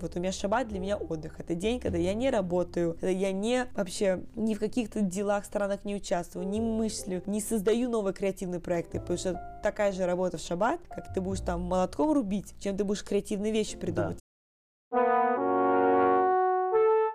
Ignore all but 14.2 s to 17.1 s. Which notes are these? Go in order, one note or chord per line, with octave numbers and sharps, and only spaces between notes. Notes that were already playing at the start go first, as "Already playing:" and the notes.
A#3 B3
A#2 C#4 F#4 A#4
A4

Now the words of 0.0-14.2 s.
Вот у меня шаббат для меня отдых. Это день, когда я не работаю, когда я не вообще ни в каких-то делах, странах не участвую, не мыслю, не создаю новые креативные проекты, потому что такая же работа в шаббат, как ты будешь там молотком рубить, чем ты будешь креативные вещи придумать.